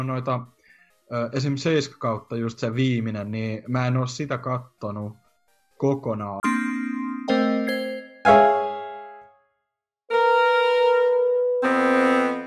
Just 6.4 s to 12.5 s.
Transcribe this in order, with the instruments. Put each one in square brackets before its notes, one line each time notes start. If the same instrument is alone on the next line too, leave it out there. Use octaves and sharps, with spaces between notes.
[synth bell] A#3 C4 D4 C6 D#6 F6
A3 C4 A#4 C5 D#5 G5
C5 G#6 C7
[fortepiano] G#4 C#5 E5 F5 G#5
[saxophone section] A#4 [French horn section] B4
[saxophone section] F2 B3 C4